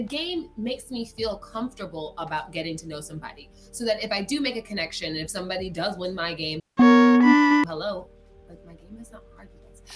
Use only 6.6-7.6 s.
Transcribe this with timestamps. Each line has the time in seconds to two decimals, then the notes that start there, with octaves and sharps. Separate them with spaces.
6.79 B3 A#4 C#5
7.23 D4 B5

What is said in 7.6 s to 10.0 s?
hello, like my game is not hard, you guys.